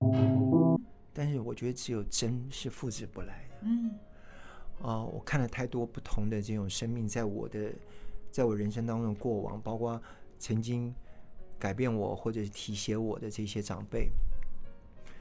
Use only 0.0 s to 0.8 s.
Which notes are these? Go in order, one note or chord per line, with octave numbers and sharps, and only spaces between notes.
C3
C3
C3
E3